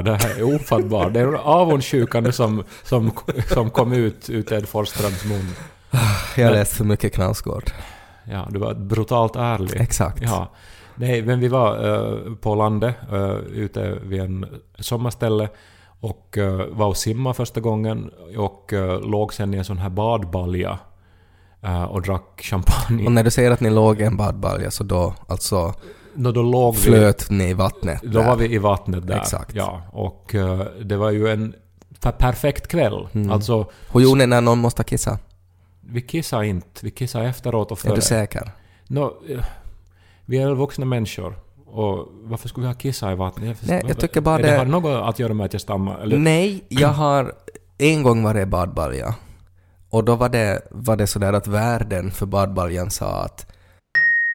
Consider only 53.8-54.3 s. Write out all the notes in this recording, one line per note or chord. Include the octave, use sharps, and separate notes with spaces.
A#6